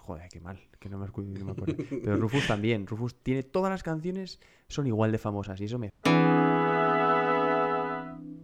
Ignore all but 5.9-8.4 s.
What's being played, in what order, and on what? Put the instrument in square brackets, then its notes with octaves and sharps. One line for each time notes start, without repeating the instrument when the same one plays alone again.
[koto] E3 [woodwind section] B3 E5 [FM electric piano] C4 D4 [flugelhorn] G#4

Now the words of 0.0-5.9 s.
Joder, qué mal, que no me, no me acuerdo. Pero Rufus también, Rufus tiene todas las canciones, son igual de famosas y eso me